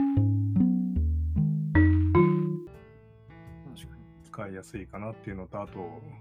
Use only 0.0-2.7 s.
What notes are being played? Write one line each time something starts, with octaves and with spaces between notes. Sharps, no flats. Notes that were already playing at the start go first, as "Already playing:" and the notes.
Already playing: C#4
G#2
F#3 B3
D#2
D#3 G#3
F2 D#4
D#3 F#3 F4